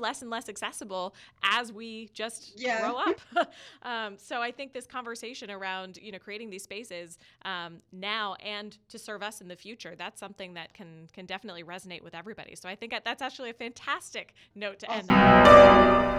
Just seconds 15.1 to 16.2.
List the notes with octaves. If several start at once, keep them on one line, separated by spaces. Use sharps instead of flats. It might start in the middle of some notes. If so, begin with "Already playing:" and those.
Already playing: C2 B2 F#3
D5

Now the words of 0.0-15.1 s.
less and less accessible as we just yeah. grow up um, so i think this conversation around you know creating these spaces um, now and to serve us in the future that's something that can can definitely resonate with everybody so i think that's actually actually a fantastic note to awesome.